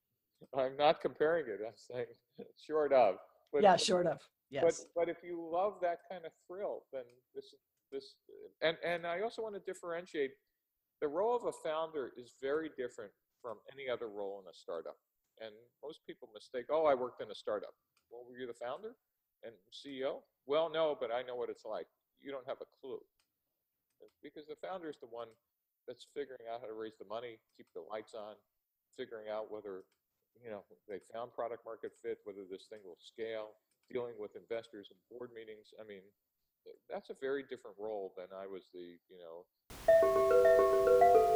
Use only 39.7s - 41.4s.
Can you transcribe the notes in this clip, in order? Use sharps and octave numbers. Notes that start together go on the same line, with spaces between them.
E5
G4
G4
B4
E5
G4
G4
B4
F5
A4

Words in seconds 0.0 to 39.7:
I'm not comparing it. I'm saying short of. But, yeah, short of. Yes. But but if you love that kind of thrill, then this this and and I also want to differentiate. The role of a founder is very different from any other role in a startup. And most people mistake, oh, I worked in a startup. Well, were you the founder and CEO? Well, no, but I know what it's like. You don't have a clue. Because the founder is the one that's figuring out how to raise the money, keep the lights on, figuring out whether, you know, they found product market fit, whether this thing will scale, dealing with investors and board meetings. I mean, that's a very different role than I was the, you know,